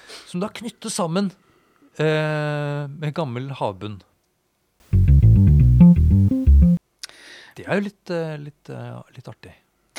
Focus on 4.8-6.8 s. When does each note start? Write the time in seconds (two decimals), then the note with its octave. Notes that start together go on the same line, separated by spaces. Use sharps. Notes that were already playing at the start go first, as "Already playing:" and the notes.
4.93 F#1
5.08 C#2
5.22 A1
5.36 G2
5.47 D2
5.60 B1
5.80 F3
5.96 D#1
6.11 G2
6.31 C4
6.47 C#2
6.62 F3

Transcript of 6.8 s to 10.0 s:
Det er jo litt, eh, litt, eh, litt artig